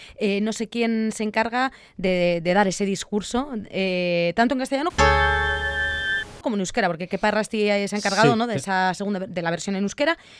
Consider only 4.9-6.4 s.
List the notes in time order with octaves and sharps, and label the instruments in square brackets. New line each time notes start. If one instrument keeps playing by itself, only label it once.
[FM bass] D2 [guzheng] G#4 A4 C#5 [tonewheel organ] G6 A6